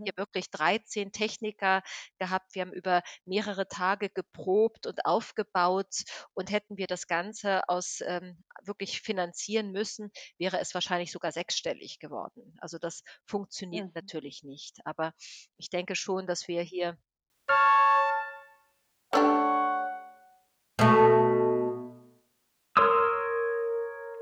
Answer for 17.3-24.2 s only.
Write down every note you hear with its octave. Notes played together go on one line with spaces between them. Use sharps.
C#5 A5 F6
A3 D4 G4 C#5 F#5
B2 A3
A#4 C#5 C6 D#6 E6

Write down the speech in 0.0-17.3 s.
hier wirklich 13 Techniker gehabt. Wir haben über mehrere Tage geprobt und aufgebaut und hätten wir das Ganze aus ähm, wirklich finanzieren müssen, wäre es wahrscheinlich sogar sechsstellig geworden. Also, das funktioniert Mhm. natürlich nicht. Aber ich denke schon, dass wir hier